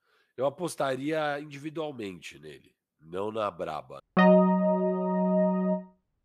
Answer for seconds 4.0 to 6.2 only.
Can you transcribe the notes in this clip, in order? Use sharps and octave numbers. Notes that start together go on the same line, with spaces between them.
F#3 D#5 A#5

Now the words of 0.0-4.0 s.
Eu apostaria individualmente nele, não na braba.